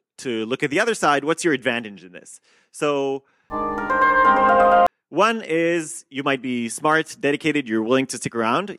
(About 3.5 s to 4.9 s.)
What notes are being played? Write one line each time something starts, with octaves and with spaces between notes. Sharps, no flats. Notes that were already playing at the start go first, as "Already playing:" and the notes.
Already playing: D#3 G#3 D4 D5
A#4
C5
C5
D#3 G#3 C4 D#4 A#4
C5
F5
D#5
F5